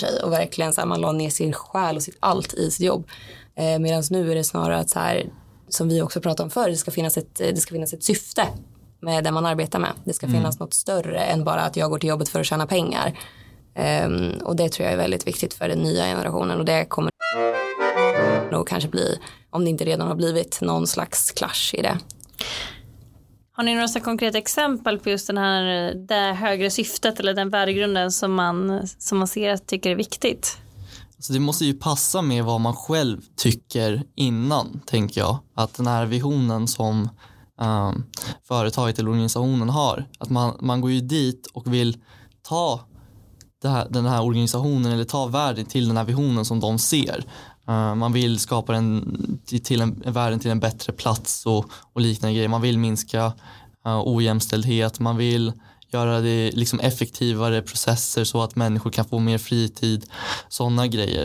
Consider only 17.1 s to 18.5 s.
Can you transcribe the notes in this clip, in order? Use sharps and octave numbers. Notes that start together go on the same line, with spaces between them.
E5 F6
A#2 A#3
G4 C5
B3 D4 G4 A#4 B4
F#3 B4 F#5 D6
A2 C3 D#3 D5